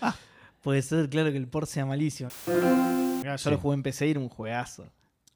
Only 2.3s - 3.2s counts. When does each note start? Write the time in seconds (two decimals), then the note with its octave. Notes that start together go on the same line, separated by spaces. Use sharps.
2.47 F3
2.54 F4
2.62 C4